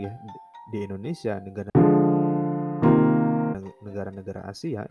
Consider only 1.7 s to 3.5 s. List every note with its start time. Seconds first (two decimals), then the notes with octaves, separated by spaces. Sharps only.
1.75 D3 F3 G#3
2.82 C3 D#3 A#3 F4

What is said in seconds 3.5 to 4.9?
negara-negara Asia